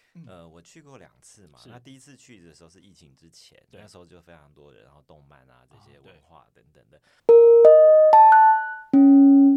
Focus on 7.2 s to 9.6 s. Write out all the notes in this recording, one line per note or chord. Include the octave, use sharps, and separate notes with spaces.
A#4
D#5
A5
F#6
C#4